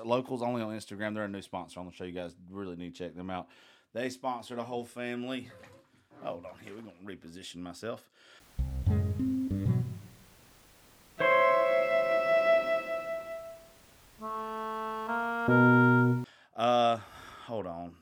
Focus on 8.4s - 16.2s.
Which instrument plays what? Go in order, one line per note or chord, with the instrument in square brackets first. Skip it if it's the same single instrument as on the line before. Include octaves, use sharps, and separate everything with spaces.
[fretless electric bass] C2
F#2 A2 C#3 G#3
C4
G2
G#2 B2 E3 F#3
[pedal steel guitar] C5 C#5 C6 [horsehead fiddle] E5
[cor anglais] A3
A#3
[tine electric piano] B2 [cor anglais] A#4